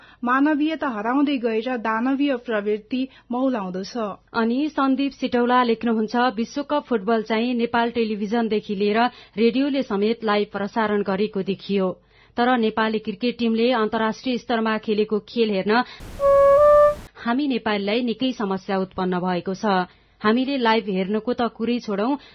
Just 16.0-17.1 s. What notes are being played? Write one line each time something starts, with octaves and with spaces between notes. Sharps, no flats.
C#5
D5